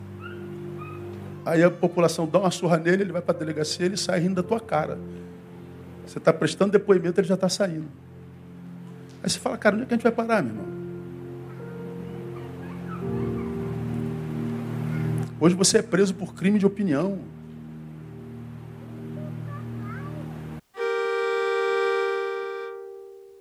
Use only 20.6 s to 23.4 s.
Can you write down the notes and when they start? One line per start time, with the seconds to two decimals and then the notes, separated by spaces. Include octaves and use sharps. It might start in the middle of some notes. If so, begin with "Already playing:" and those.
20.76 G4 A#4